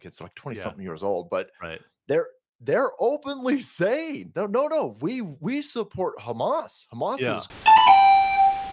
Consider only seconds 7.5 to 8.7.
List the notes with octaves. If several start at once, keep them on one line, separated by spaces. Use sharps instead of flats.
A5
B5
G5